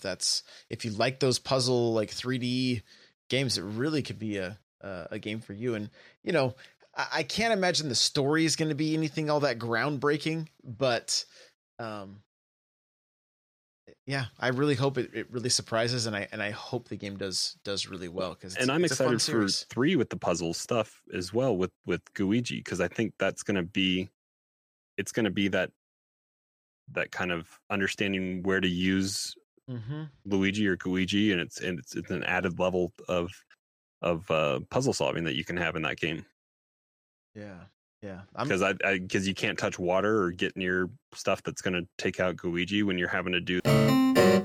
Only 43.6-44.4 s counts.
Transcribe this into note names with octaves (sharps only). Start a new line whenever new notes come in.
C#2 A2 D#4 C#6
C4
G2 A#2 F3 F#3 A#3 F4